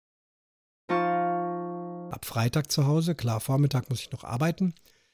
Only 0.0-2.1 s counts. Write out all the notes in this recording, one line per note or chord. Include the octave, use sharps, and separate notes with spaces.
F3 D#4 F4 A5 C#6 F6